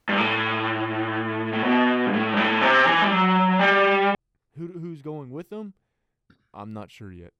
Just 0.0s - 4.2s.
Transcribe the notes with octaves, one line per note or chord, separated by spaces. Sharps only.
G2
A2
A2
B2
G2
A2
G2
A2
C3
E3
G3
F#3
G3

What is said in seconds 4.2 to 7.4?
Who who's going with them? I'm not sure yet.